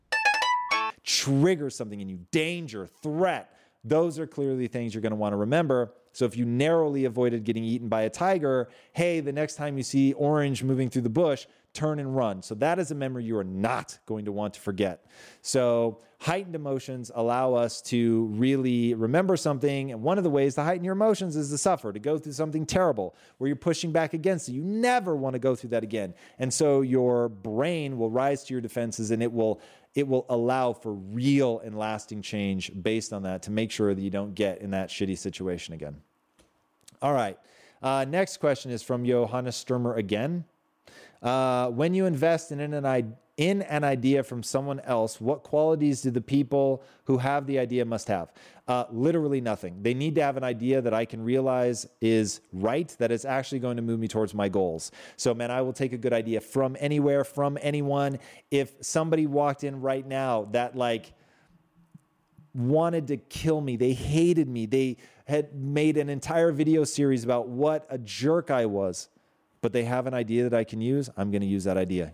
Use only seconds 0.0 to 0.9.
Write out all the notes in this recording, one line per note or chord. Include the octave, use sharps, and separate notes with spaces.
A5
G#5
A5
B5
A3 E4 A4 C#6